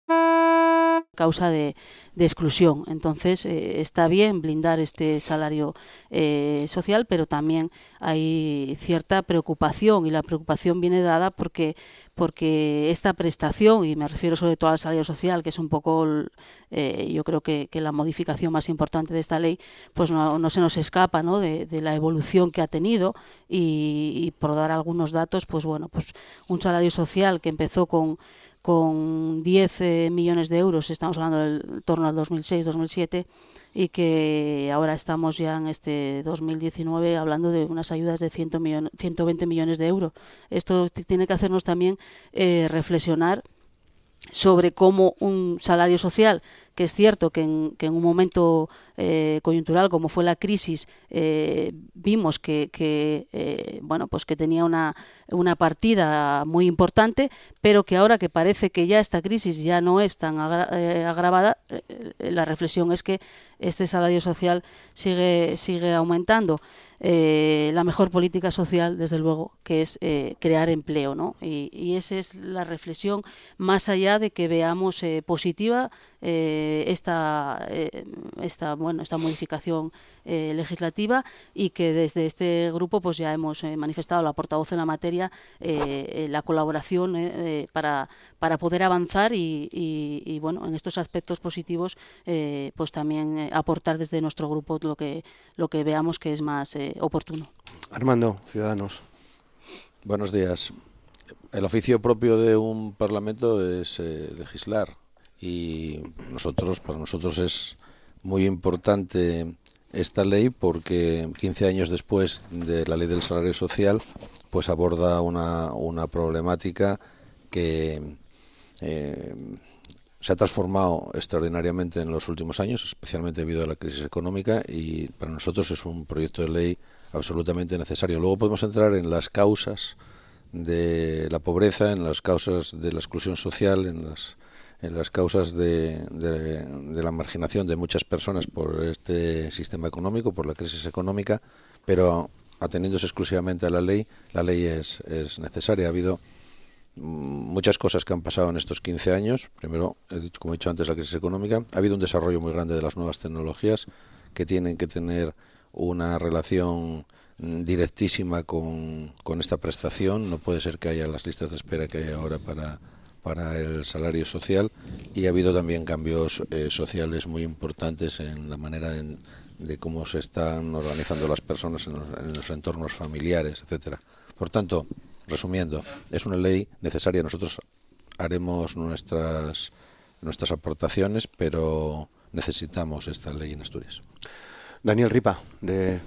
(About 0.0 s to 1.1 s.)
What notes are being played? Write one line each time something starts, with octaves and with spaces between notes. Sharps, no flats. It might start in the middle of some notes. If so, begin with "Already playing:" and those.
E4